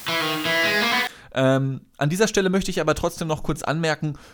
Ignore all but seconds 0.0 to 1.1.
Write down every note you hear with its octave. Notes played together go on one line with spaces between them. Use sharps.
E3
D#3
E3
G#3
A#3
B3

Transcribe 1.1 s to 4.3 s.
Ähm, an dieser Stelle möchte ich aber trotzdem noch kurz anmerken,